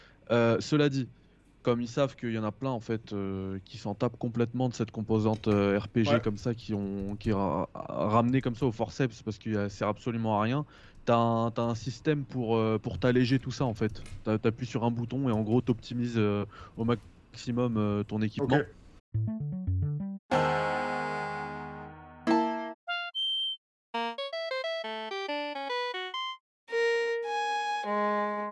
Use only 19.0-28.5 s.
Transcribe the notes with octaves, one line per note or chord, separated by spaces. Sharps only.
A2
A3
D3
F#3
F#2
D3
G3
E2 D#3 G#3 C5 A5 E6
A#3 E4 A5
F5
G7
A#3
C#5
E5
C5
E5
A3
G4
D4
C#4
B4
F#4
C6
A#4
G#5
G#3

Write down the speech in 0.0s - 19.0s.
Euh, cela dit, comme ils savent qu'il y en a plein en fait euh, qui s'en tapent complètement de cette composante euh, RPG Ouais. comme ça, qui ont qui ra- ramené comme ça au forceps parce qu'il ne sert absolument à rien. T'as un, t'as un système pour, euh, pour t'alléger tout ça en fait. T'a- T'appuies sur un bouton et en gros t'optimises au maximum ton équipement.